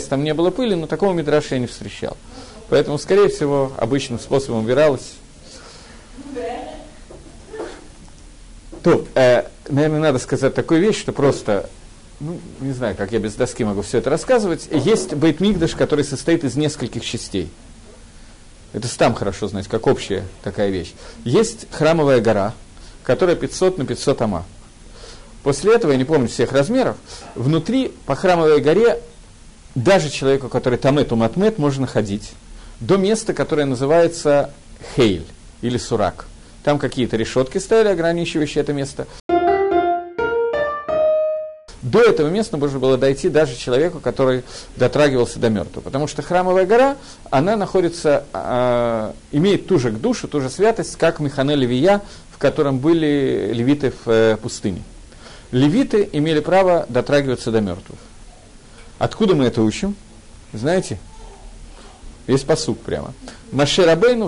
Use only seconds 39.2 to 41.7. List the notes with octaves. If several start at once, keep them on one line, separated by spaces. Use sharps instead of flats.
F4
G4
F4
A#4
D5
D#5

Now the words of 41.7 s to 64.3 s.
До этого места можно было дойти даже человеку, который дотрагивался до мертвого. Потому что храмовая гора, она находится, э, имеет ту же душу, ту же святость, как Механе Левия, в котором были левиты в э, пустыне. Левиты имели право дотрагиваться до мертвых. Откуда мы это учим? Знаете? Есть посук прямо. Маширабейну